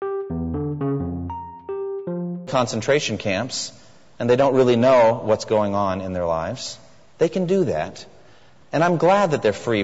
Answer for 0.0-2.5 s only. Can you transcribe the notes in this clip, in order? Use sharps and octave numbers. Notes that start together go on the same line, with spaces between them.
G4
E2
D3
C#3
F2
A#5
G4
F3